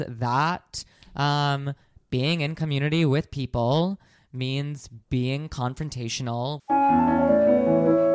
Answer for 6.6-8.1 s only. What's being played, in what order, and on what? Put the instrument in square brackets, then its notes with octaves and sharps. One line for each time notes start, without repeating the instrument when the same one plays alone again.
[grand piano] C#4 [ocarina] G#5
[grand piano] E2
[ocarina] A5
[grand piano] C#4
[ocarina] C#5
[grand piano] A2 [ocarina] D5
[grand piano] B3
[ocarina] C#5
[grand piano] E3
[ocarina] B4
[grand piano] E4 [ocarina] C#5